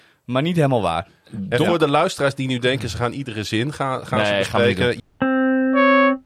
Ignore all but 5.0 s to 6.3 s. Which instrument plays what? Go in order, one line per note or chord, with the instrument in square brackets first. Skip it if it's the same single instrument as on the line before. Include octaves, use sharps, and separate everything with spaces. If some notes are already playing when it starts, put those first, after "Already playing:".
[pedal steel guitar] C4
[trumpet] C#5